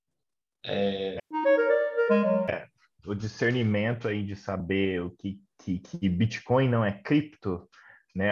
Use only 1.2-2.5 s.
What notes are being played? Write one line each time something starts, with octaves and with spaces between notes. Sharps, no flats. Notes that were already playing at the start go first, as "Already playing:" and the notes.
D#4
C#5
A#4
D5
A#4
G#3
F#3